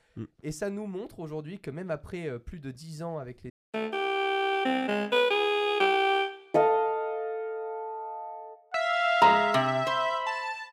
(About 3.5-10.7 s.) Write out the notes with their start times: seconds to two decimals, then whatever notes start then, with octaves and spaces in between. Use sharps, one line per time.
3.74 A3
3.93 G4
4.65 C4
4.88 G#3
5.12 B4
5.31 G#4
5.80 G4
6.54 A4 D#5 F5
8.74 E5 F5
9.22 G#3 A#5
9.54 C3
9.87 C5 B5
10.27 A5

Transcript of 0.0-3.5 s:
Mm. Et ça nous montre aujourd'hui que même après euh, plus de 10 ans avec les